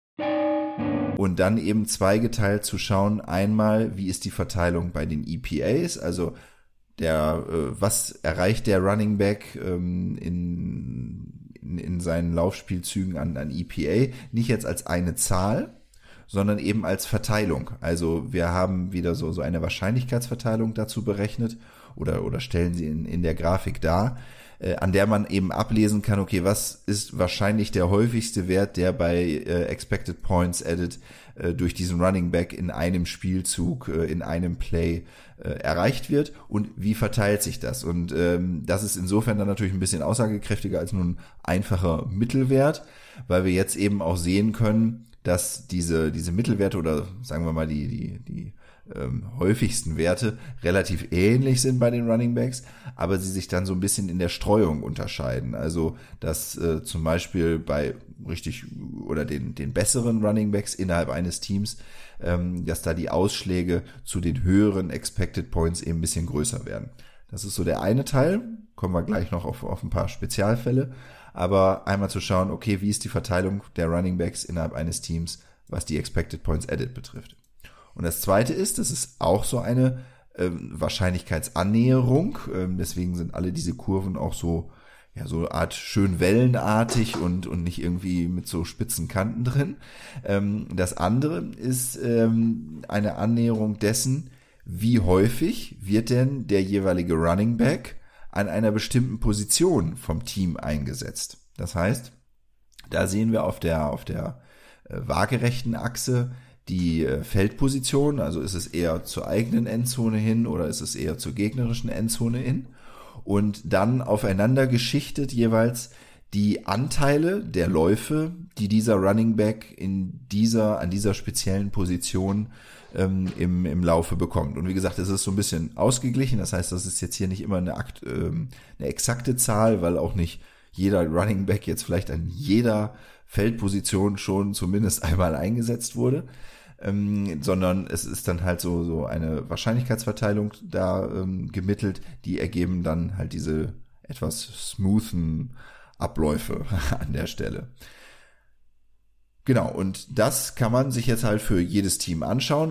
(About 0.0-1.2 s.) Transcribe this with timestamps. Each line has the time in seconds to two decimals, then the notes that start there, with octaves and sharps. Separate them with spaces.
0.19 D#4 C#5 D5 G5 G#5
0.78 D#2 G#2 A#3 B3 C#4 D4